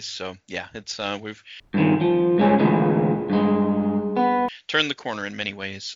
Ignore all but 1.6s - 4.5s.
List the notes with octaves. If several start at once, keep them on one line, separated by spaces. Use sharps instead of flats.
G2 D#3
F3
G2 G#3 C#4
D2 A#2 E3 G#3
G2 G#3
B3